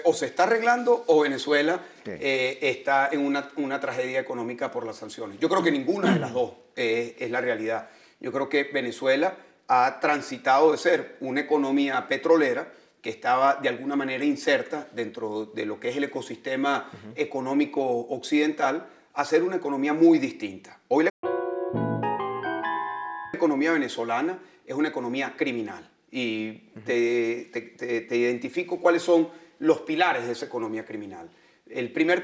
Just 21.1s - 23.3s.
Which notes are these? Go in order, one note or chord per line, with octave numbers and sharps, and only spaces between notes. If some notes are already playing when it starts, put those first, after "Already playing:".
F4 F#4 B4 C#5
A#2 E3 A3 C#4 B4
G#4 G#5 A#5
G4 C6
E4 F#5 G6
G#5 B5 C6 G#6 A6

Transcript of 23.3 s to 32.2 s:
economía venezolana es una economía criminal y te, identifico cuáles son los pilares de esa economía criminal. El primer